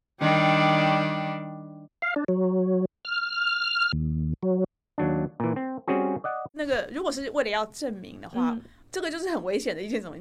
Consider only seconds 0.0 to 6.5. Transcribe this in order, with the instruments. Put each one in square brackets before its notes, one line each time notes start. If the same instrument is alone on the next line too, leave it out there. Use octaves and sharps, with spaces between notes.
[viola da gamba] D#3 G3 D4
[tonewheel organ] F5
D4
F#3
F6
D#2
F#3
[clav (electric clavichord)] D#2 F#3 D4
A#2 E3
C4
G3 C4 C#4 F#4 G#4
D5 D#5 F#5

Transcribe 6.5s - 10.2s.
那个如果是为了要证明的话，这个就是很危险的一件东西。